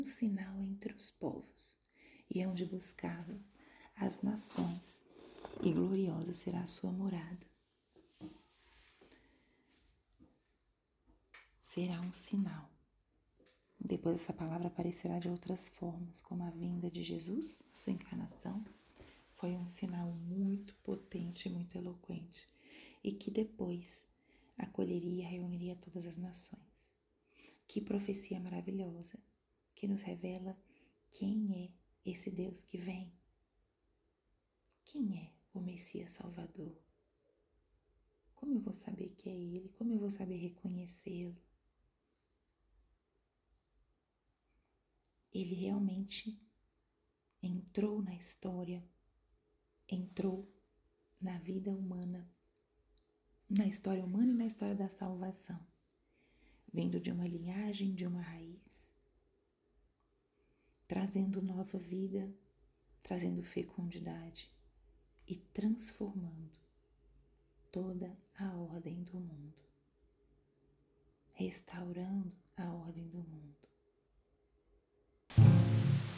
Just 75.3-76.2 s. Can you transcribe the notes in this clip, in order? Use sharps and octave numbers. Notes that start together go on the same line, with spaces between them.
A2 C#3 F3